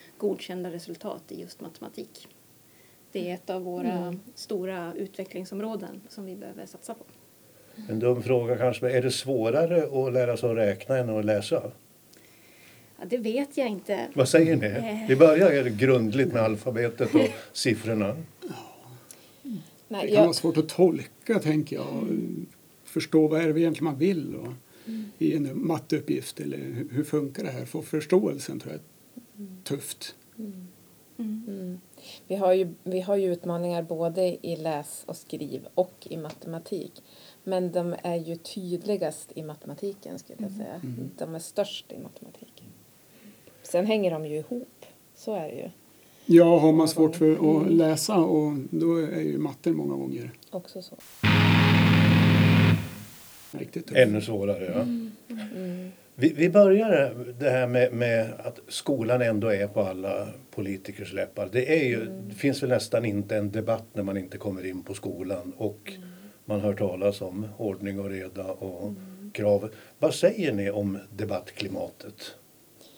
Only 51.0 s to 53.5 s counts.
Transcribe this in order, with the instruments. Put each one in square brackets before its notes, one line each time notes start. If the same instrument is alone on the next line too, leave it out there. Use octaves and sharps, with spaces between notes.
[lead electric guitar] E2 G#2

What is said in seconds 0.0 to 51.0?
godkända resultat i just matematik. Det är ett av våra mm. stora utvecklingsområden som vi behöver satsa på. En dum fråga kanske, men är det svårare att lära sig att räkna än att läsa? Ja, det vet jag inte. Vad säger ni? Eh. Vi börjar grundligt med alfabetet och siffrorna. Nej, det kan jag... vara svårt att tolka, tänker jag. Förstå vad är det egentligen man vill och, mm. i en matteuppgift. Eller hur, hur funkar det här? Få förståelsen tror jag är tufft. Mm. Mm. Vi, har ju, vi har ju utmaningar både i läs och skriv och i matematik. Men de är ju tydligast i matematiken skulle jag säga. Mm. De är störst i matematiken. Sen hänger de ju ihop, så är det ju. Ja, har man svårt för att mm. läsa och då är ju matten många gånger Också så.